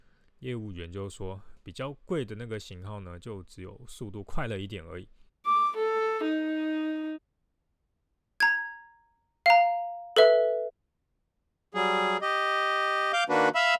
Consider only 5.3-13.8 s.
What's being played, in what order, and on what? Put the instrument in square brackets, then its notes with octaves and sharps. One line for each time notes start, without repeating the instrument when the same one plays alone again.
[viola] D6
A4
D#4
[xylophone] A#5 G#6
F5 A#5
A4 B4 E5
[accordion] F#3 G3 G#4
G4 D#5
F5 D6 G6
D#3 A#3 D4 F#4 B4
E5 F5 B5 E6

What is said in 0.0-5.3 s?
业务员就说比较贵的那个型号呢，就只有速度快了一点而已。